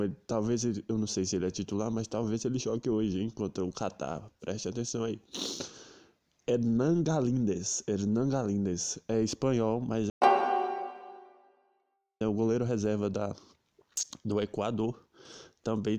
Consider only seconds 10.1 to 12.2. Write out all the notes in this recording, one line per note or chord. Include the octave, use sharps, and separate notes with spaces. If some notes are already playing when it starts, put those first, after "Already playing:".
F#4 G4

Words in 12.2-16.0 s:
é o goleiro reserva da, do Equador. Também